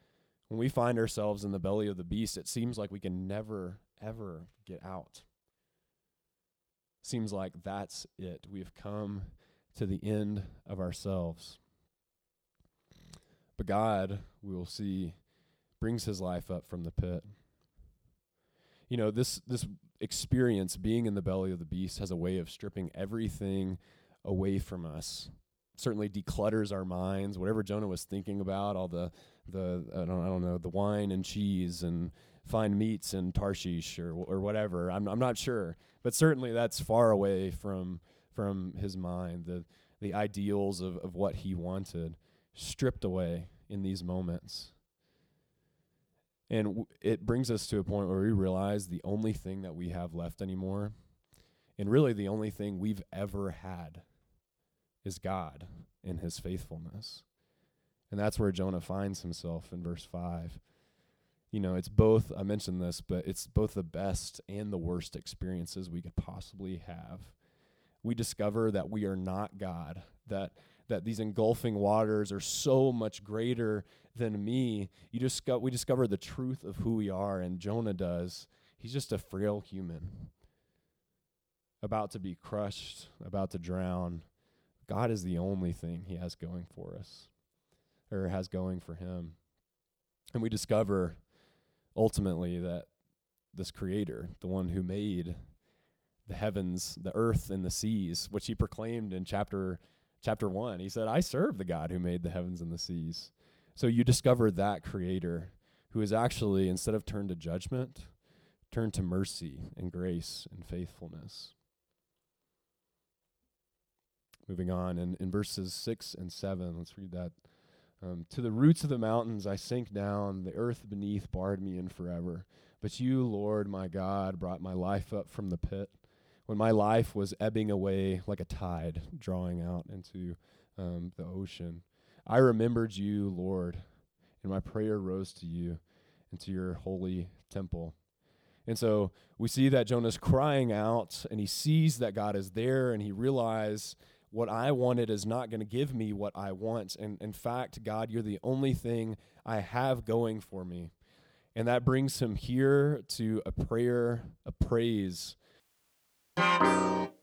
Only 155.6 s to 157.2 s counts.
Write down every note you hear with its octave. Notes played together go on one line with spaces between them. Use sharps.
F3 G3 C4
F#2 B2 D#4 G4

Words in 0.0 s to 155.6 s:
When we find ourselves in the belly of the beast, it seems like we can never, ever get out. Seems like that's it. We've come to the end of ourselves. But God, we will see, brings his life up from the pit. You know, this this experience being in the belly of the beast has a way of stripping everything away from us. Certainly declutters our minds. Whatever Jonah was thinking about, all the the I don't, I don't know the wine and cheese and fine meats and Tarshish or or whatever. I'm I'm not sure, but certainly that's far away from from his mind. The the ideals of, of what he wanted stripped away in these moments. And w- it brings us to a point where we realize the only thing that we have left anymore, and really the only thing we've ever had, is God in his faithfulness. And that's where Jonah finds himself in verse 5. You know, it's both, I mentioned this, but it's both the best and the worst experiences we could possibly have. We discover that we are not God, that that these engulfing waters are so much greater than me. You just we discover the truth of who we are, and Jonah does. He's just a frail human, about to be crushed, about to drown. God is the only thing he has going for us, or has going for him. And we discover ultimately that this creator, the one who made the heavens, the earth, and the seas, which he proclaimed in chapter chapter 1. He said, I serve the God who made the heavens and the seas. So you discover that creator who is actually, instead of turned to judgment, turned to mercy and grace and faithfulness. Moving on, And in verses 6 and 7, let's read that. Um, to the roots of the mountains I sank down, the earth beneath barred me in forever. But you, Lord my God, brought my life up from the pit when my life was ebbing away like a tide, drawing out into um, the ocean. I remembered you, Lord, and my prayer rose to you and to your holy temple. And so we see that Jonah's crying out and he sees that God is there and he realizes what I wanted is not going to give me what I want. And in fact, God, you're the only thing I have going for me. And that brings him here to a prayer, a praise